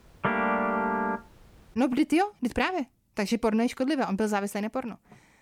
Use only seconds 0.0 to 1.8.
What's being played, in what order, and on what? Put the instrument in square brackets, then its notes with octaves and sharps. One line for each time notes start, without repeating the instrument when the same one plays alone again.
[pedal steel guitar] G3 A3 A#3 D4 G4